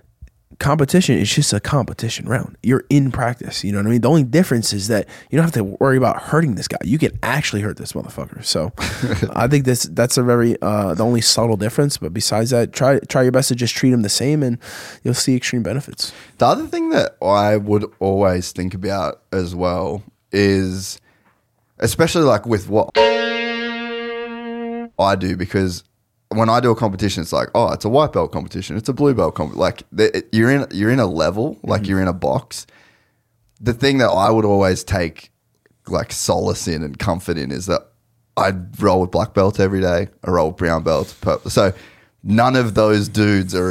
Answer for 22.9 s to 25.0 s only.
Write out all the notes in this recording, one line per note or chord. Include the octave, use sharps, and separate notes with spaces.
A#3 A4 C#5 A#5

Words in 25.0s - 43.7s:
I do, because when I do a competition, it's like, oh, it's a white belt competition, it's a blue belt competition. Like the, you're in, you're in a level, like you're in a box. The thing that I would always take like solace in and comfort in is that I roll with black belt every day. I roll with brown belt. purple. So none of those dudes are